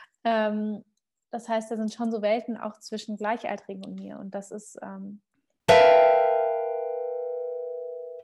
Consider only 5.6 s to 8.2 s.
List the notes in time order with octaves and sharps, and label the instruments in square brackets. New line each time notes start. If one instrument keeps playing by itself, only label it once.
[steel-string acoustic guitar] A#4 B4 E5 F5 G5 A5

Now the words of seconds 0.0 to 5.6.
Ähm, das heißt, da sind schon so Welten auch zwischen Gleichaltrigen und mir. Und das ist, ähm,